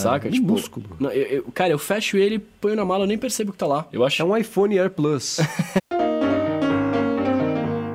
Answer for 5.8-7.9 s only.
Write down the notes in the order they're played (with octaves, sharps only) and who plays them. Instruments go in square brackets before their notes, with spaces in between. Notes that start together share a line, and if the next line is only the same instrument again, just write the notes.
[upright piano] F4
A#3 D#4
G2 C#4
D#4
D#3
C#4
G#1
A#3 C#4
G2
C4
D#3
A#3
G#1